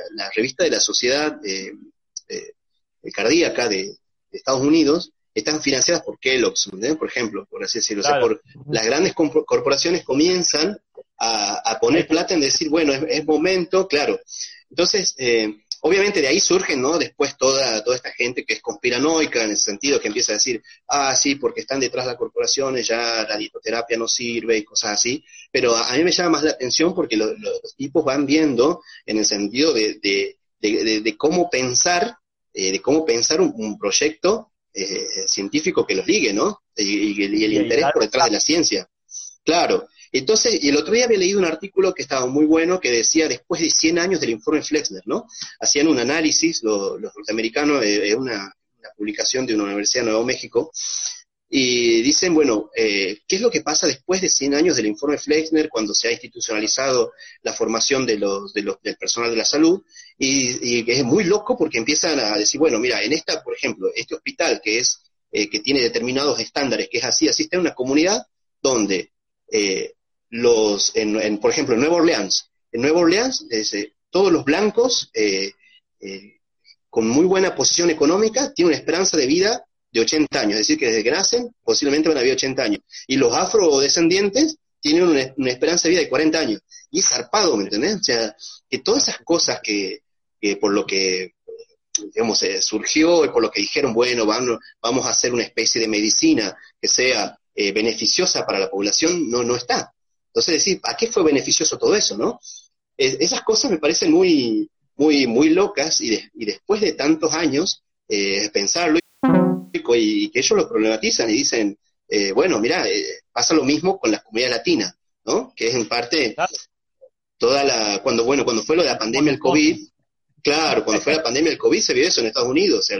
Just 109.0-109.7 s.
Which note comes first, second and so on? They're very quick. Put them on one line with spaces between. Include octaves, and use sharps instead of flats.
C4 E3 F#3